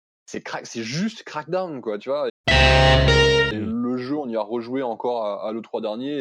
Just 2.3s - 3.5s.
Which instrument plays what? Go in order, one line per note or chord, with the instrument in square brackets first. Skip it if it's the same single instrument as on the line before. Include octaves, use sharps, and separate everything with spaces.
[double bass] C#2 [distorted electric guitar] C5 E5
[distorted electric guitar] A#4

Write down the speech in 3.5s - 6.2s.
Et Mm. le jeu, on y a rejoué encore à, à le 3 dernier.